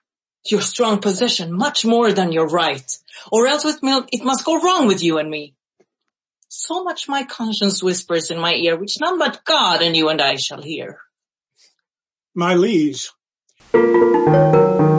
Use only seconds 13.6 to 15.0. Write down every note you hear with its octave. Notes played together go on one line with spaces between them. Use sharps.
A#3 F4
F4
A#3
D#4
D#3
C#5
F#3 A#4
D#3